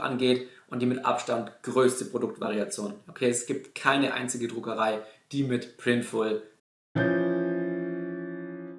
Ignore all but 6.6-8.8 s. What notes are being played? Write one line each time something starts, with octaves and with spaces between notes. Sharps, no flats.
E3 F3 C#4 G6